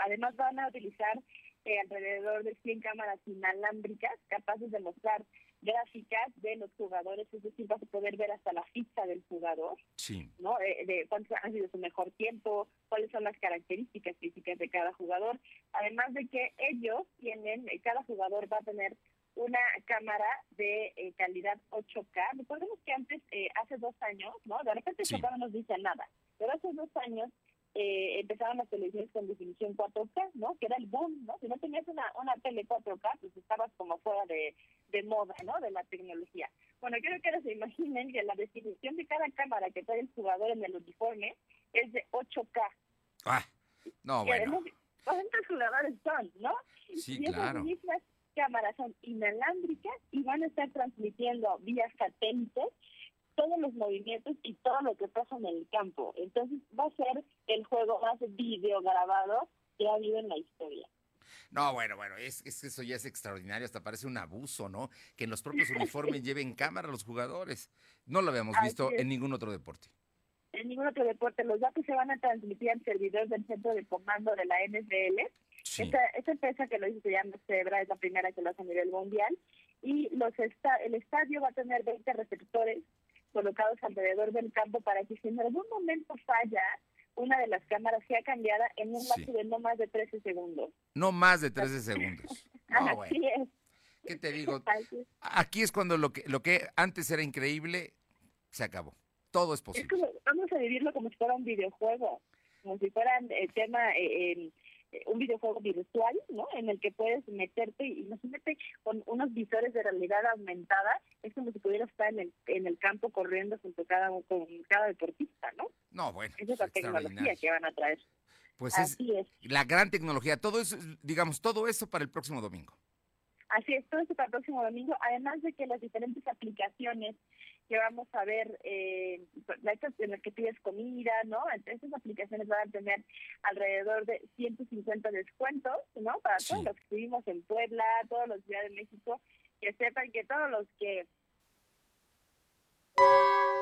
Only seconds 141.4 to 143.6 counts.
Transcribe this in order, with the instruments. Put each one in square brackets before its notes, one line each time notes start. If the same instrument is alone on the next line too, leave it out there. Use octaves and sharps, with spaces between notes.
[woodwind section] G4 C#5 [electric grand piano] B5